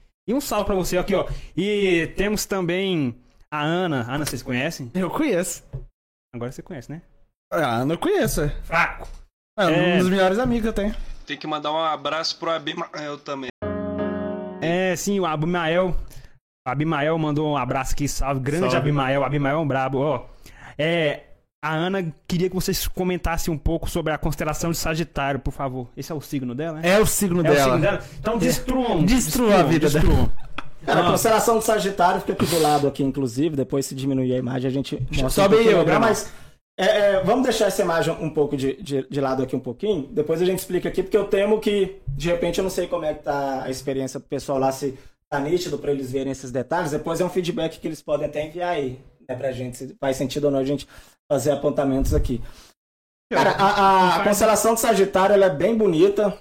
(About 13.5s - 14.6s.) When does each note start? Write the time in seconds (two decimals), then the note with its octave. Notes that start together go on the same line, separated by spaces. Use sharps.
13.62 F#2 G#3
13.98 F#3 G#3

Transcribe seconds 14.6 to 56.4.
É, sim, o Abimael. O Abimael mandou um abraço aqui, salve. Grande Salve. Abimael. Abimael é um brabo, ó. É. A Ana queria que vocês comentassem um pouco sobre a constelação de Sagitário, por favor. Esse é o signo dela, né? É o signo É o dela. signo dela? Então destruam. Destrua a vida destruam. Cara, Ah. a constelação do Sagitário fica aqui do lado, aqui, inclusive. Depois, se diminuir a imagem, a gente mostra. Sobe um aí, Bruno. Mas é, é, vamos deixar essa imagem um pouco de, de, de lado aqui um pouquinho. Depois a gente explica aqui, porque eu temo que, de repente, eu não sei como é que tá a experiência do pessoal lá, se tá nítido para eles verem esses detalhes. Depois é um feedback que eles podem até enviar aí, né, pra gente, se faz sentido ou não a gente fazer apontamentos aqui. Cara, a, a- constelação do Sagitário ela é bem bonita.